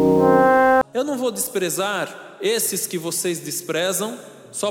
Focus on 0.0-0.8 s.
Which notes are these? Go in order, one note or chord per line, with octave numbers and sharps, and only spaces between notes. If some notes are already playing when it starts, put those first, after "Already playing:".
Already playing: F#2 D#3
C4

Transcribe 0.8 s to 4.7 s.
Eu não vou desprezar esses que vocês desprezam, só